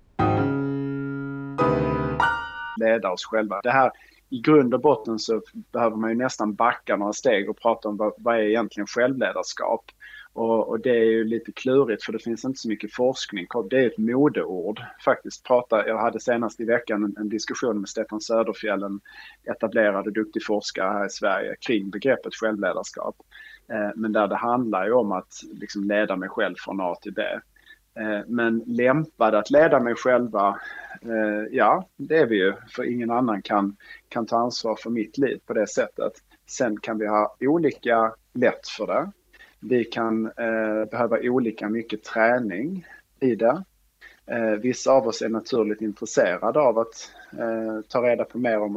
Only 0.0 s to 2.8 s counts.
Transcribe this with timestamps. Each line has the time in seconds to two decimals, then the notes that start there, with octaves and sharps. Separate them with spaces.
0.19 G#1 G#2 F3 F#4 G5 D#6
0.37 C#3
1.58 D2 C3 D#3 B4 D#6
2.20 A#5 D6 F6 F#6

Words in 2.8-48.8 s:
leda oss själva. Det här i grund och botten så behöver man ju nästan backa några steg och prata om vad, vad är egentligen självledarskap? Och, och, det är ju lite klurigt för det finns inte så mycket forskning. Det är ett modeord faktiskt. Prata, jag hade senast i veckan en, en diskussion med Stefan Söderfjell, en etablerad och duktig forskare här i Sverige kring begreppet självledarskap. Eh, men där det handlar ju om att liksom leda mig själv från A till B. Eh, men lämpad att leda mig själva, Eh, ja det är vi ju. För ingen annan kan, kan ta ansvar för mitt liv på det sättet. Sen kan vi ha olika lätt för det. Vi kan eh, behöva olika mycket träning i det. Eh, vissa av oss är naturligt intresserade av att eh, ta reda på mer om